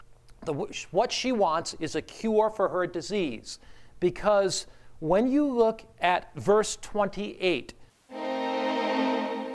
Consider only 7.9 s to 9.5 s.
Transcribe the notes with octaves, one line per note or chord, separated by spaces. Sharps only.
A3 C4 D#4 A#4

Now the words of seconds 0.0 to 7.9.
the, what she wants is a cure for her disease. Because when you look at verse 28,